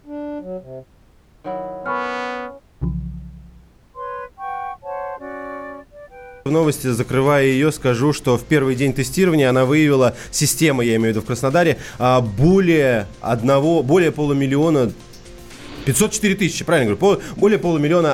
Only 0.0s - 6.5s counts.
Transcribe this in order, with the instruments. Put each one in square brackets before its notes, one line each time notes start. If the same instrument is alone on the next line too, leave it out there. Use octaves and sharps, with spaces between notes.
[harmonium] D4
F#3
C3
[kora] D#3 F#3 E4
[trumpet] B3 [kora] C#4 A#4 [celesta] B5 C#6 F6
[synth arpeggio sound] B1 C#3 E3 F3
[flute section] B4 C#5 C6
B4 F#5 G5 C#6
C5 C#5 F#5 A5
C#4 F#4 D5
D5
B4 G5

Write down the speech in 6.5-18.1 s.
в новости, закрывая ее, скажу, что в первый день тестирования она выявила, система, я имею в виду в Краснодаре, а, более одного, более полумиллиона 504 тысячи, правильно говорю, пол, более полумиллиона